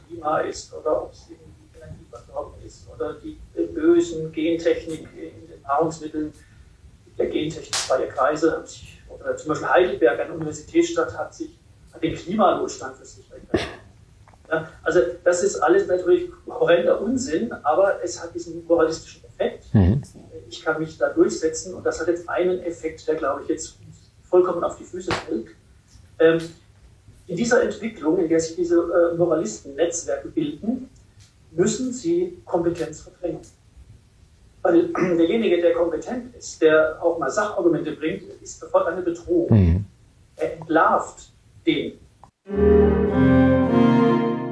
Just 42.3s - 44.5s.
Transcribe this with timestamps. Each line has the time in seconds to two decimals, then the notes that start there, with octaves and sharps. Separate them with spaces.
42.49 D#2 C#3 G3
43.06 F2 C3 G3 C4
43.64 C3 D#3 A#3 F4 A#4